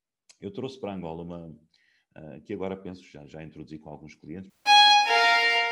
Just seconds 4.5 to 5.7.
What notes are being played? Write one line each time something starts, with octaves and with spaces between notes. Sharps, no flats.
G#5
A#4 F5